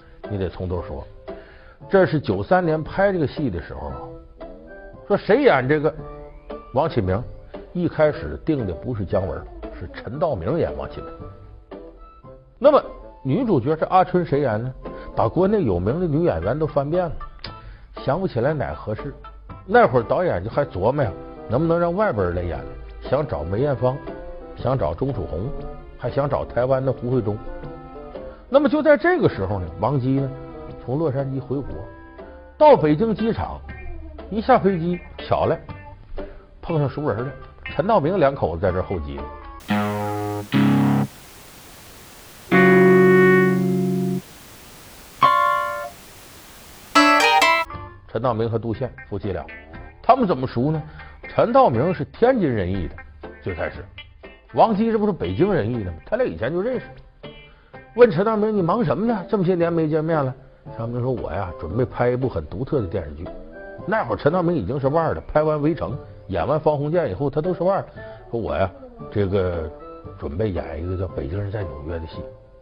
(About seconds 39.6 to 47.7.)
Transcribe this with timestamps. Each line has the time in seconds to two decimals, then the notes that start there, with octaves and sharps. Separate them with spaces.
39.70 G#2
40.54 G#2 C#3
42.52 C#3 F#3 F4 F#4
45.23 D5 F5 C6 C#6
46.95 D4 C#5 E5
47.20 G#4 A#4 G5
47.42 E4 C6